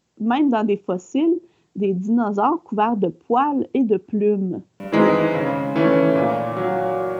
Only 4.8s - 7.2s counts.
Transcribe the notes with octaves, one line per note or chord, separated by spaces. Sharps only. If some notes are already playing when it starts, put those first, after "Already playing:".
Already playing: G2
E3 G#3 C4 D#4
C#3
E3 A3 C#4
A#2
F#3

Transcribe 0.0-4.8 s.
même dans des fossiles, des dinosaures couverts de poils et de plumes.